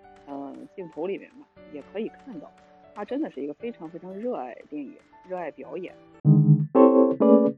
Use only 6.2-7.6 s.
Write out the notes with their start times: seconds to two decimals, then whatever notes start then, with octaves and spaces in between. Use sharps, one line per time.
6.25 D3 D#3 G#3
6.75 C4 E4 G4 A4 C5 C#5
7.20 A3 A#3 C#4 G#4 B4 D5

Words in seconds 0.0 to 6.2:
呃镜头里面吧，也可以看到，他真的是一个非常非常热爱电影、热爱表演，